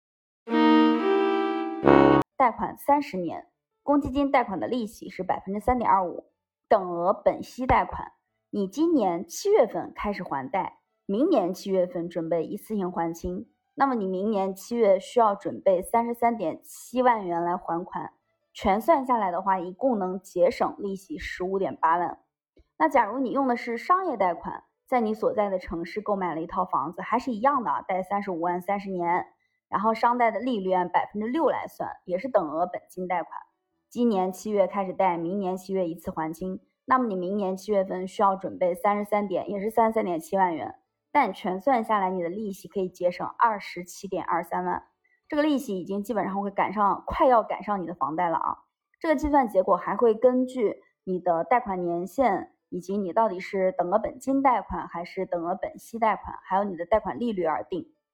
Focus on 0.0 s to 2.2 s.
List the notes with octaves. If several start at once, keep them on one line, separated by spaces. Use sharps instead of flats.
A#3 D#4
E4 G4
C#2 D#4 F#4